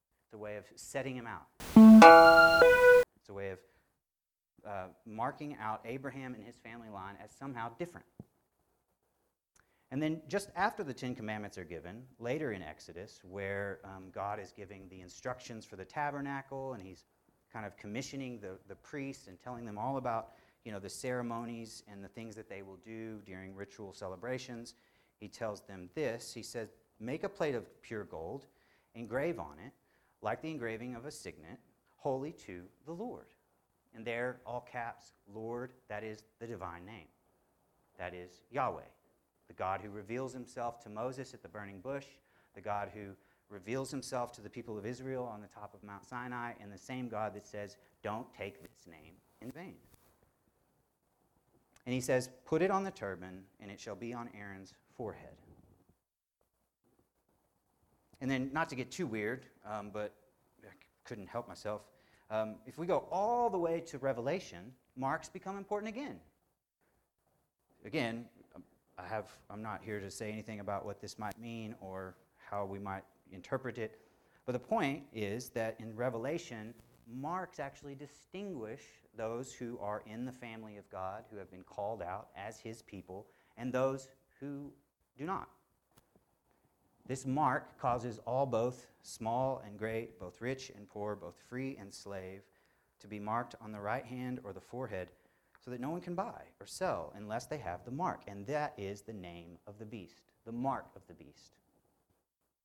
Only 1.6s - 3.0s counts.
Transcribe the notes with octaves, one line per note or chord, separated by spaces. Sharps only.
A3
E3 F6
B4